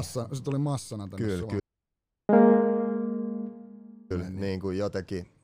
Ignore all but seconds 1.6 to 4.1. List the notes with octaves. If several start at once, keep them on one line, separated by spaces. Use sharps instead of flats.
G#3 A#3